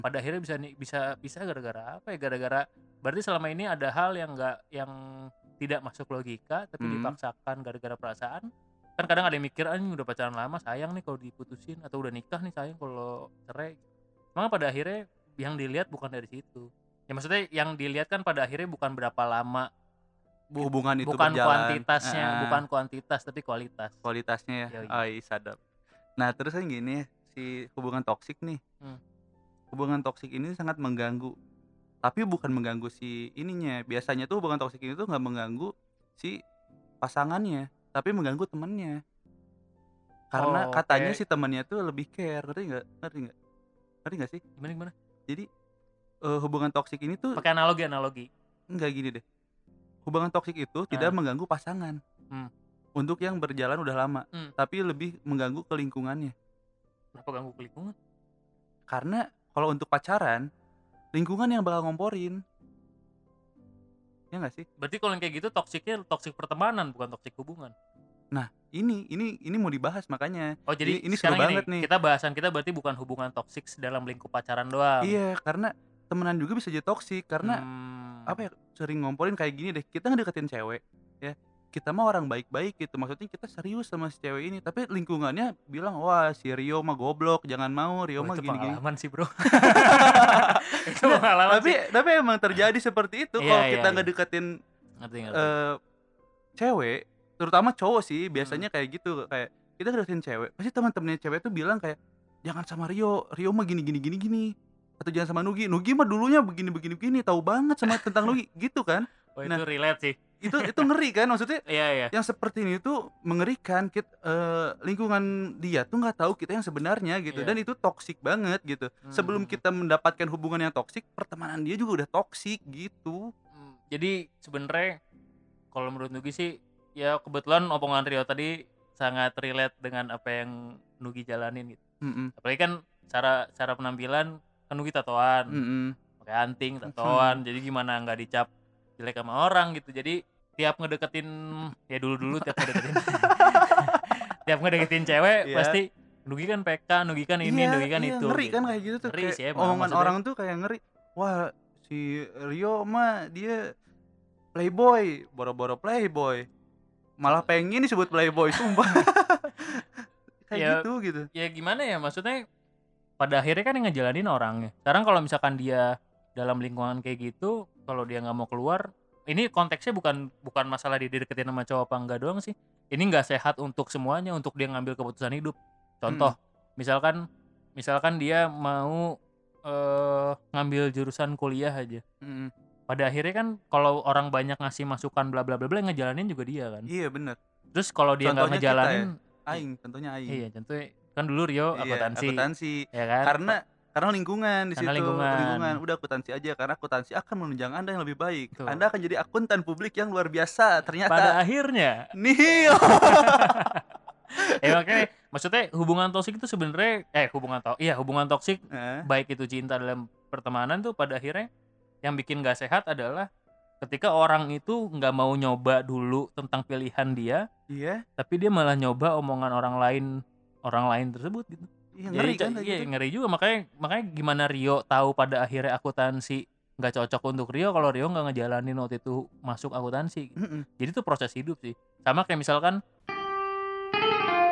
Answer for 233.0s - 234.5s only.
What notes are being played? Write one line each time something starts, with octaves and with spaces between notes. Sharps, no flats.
G4
G#4
A4
G#4
G4
F4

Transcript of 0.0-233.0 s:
pada akhirnya bisa bisa bisa gara-gara apa ya gara-gara berarti selama ini ada hal yang enggak yang tidak masuk logika tapi Hmm. dipaksakan gara-gara perasaan kan kadang ada yang mikir ah ini udah pacaran lama sayang nih kalau diputusin atau udah nikah nih sayang kalau cerai Maka pada akhirnya yang dilihat bukan dari situ ya maksudnya yang dilihat kan pada akhirnya bukan berapa lama Hubungan itu bukan berjalan. kuantitasnya Ah, bukan kuantitas tapi kualitas kualitasnya ya. Yoi. Oh, iya, sadap. Nah, terus kan gini si hubungan toksik nih. Hmm. Hubungan toksik ini sangat mengganggu. Tapi bukan mengganggu si ininya. Biasanya tuh hubungan toksik ini tuh nggak mengganggu si pasangannya, tapi mengganggu temennya. Karena Oh, katanya kayak- si temennya tuh lebih care, ngerti nggak? Ngerti nggak? Ngerti nggak sih? gimana gimana Jadi eh, hubungan toksik ini tuh pakai analogi analogi nggak gini deh. Hubungan toksik itu tidak Ah. mengganggu pasangan. Hmm. Untuk yang berjalan udah lama, Hmm. tapi lebih mengganggu ke lingkungannya. kenapa ganggu ke lingkungan Karena kalau untuk pacaran, lingkungan yang bakal ngomporin. Ya nggak sih? berarti kalau yang kayak gitu toksiknya toksik pertemanan bukan toksik hubungan Nah, ini ini ini mau dibahas makanya. Oh jadi Ini- ini seru banget nih. Kita bahasan kita berarti bukan hubungan toksik dalam lingkup pacaran doang. Iya, karena temenan juga bisa jadi toksik karena Hmm. apa ya sering ngomporin kayak gini deh. Kita ngedeketin cewek, ya. Kita mah orang baik-baik gitu. Maksudnya kita serius sama si cewek ini, tapi lingkungannya bilang, "Wah, si Rio mah goblok, jangan mau. Rio Wah, mah itu gini-gini." pengalaman sih bro. itu pengalaman Tapi sih. tapi emang terjadi seperti itu Iya, kalau iya, kita iya. ngedeketin Ngerti ngerti. eh cewek, terutama cowok sih biasanya Hmm. kayak gitu kayak kita deketin cewek, pasti teman-temannya cewek tuh bilang kayak jangan sama Rio, Rio mah gini gini gini gini. Atau jangan sama Nugi, Nugi mah dulunya begini begini begini, tahu banget sama tentang Nugi, gitu kan? oh itu nah. relate sih. Itu itu ngeri kan maksudnya Iya iya. yang seperti ini tuh mengerikan kit eh, lingkungan dia tuh nggak tahu kita yang sebenarnya gitu Iya. dan itu toksik banget gitu sebelum Hmm. kita mendapatkan hubungan yang toksik pertemanan dia juga udah toksik gitu Hmm, Jadi sebenarnya kalau menurut Nugi sih ya kebetulan omongan Rio tadi sangat relate dengan apa yang Nugi jalanin gitu. Mm-mm. Apalagi kan cara cara penampilan kan Nugi tatoan. Mm-mm. pakai anting tatoan jadi gimana nggak dicap jelek sama orang gitu jadi tiap ngedeketin ya dulu dulu tiap ngedeketin tiap ngedeketin cewek Iya. pasti Nugi kan PK, Nugi kan ini, Iya, Nugi kan iya, itu. ngeri gitu. kan kayak gitu tuh Ngeri kayak sih emang, omongan maksudnya. orang tuh kayak ngeri wah si Rio mah dia playboy boro-boro playboy malah pengen disebut playboy sumpah kayak Ya, gitu gitu Ya gimana ya maksudnya pada akhirnya kan yang ngejalanin orangnya. Sekarang kalau misalkan dia dalam lingkungan kayak gitu, kalau dia nggak mau keluar, ini konteksnya bukan bukan masalah dia dideketin sama cowok apa enggak doang sih. Ini nggak sehat untuk semuanya untuk dia ngambil keputusan hidup. Contoh, misalkan misalkan dia mau eh, ngambil jurusan kuliah aja. Mm-mm. Pada akhirnya kan kalau orang banyak ngasih masukan bla bla bla bla ngejalanin juga dia kan. iya bener Terus kalau dia nggak kita ngejalanin, aing tentunya aing iya contohnya kan dulu Rio Iya, akuntansi, akuntansi. ya kan? karena karena lingkungan di Karena situ lingkungan. udah akuntansi aja karena akuntansi akan menunjang anda yang lebih baik. Betul. anda akan jadi akuntan publik yang luar biasa. Pada ternyata akhirnya. Nihil. Eh makanya maksudnya hubungan toksik itu sebenarnya eh hubungan to iya hubungan toksik Eh, baik itu cinta dalam pertemanan tuh pada akhirnya yang bikin gak sehat adalah ketika orang itu nggak mau nyoba dulu tentang pilihan dia iya. tapi dia malah nyoba omongan orang lain orang lain tersebut gitu iya Jadi, ngeri kan kayak iya gitu. ngeri juga makanya makanya gimana Rio tahu pada akhirnya akuntansi nggak cocok untuk Rio kalau Rio nggak ngejalanin waktu itu masuk akuntansi gitu. Mm-mm, jadi itu proses hidup sih sama kayak misalkan